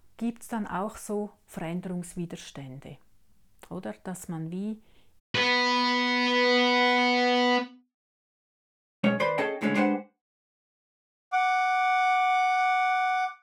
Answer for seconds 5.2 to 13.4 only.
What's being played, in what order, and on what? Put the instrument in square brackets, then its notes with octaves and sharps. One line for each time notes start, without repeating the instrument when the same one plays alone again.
[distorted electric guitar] B3 B4
[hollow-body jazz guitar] B1 G#3 C#4 C#5
D#2 B4 C5 D5 B5 C6
C#4 G#4 A4 D#5 G5 A5
C#2 A2 D3 G#3 C4 C#4
G#3 D4 G4 B4 C5 F#5
[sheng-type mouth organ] F#5 D6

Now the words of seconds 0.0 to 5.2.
gibt es dann auch so Veränderungswiderstände, oder? Dass man wie